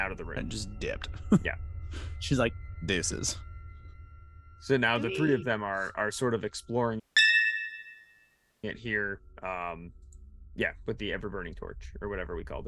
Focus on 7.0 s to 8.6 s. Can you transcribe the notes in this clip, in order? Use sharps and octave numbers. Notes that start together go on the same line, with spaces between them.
A6 A#6 E7